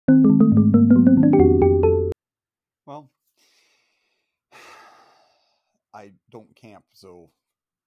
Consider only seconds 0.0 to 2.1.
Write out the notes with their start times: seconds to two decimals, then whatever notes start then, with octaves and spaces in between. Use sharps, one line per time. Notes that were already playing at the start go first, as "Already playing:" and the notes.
0.08 D#3 C4
0.24 G#3
0.30 D#3
0.40 A3
0.52 G#2
0.57 G#3
0.74 G#2 A#3
0.91 B3
0.96 F#3
1.07 C4
1.17 D#3
1.23 D4
1.33 G4
1.39 F2 F#4
1.61 F2 G4
1.83 F2 A4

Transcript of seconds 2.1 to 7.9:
Well, I don't camp, so